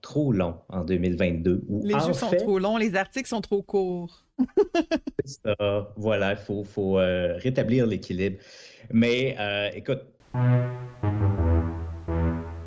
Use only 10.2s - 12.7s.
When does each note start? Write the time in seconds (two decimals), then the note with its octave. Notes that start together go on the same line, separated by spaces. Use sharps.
10.34 B2
11.03 G#2
11.21 G2
11.38 E2
12.08 E2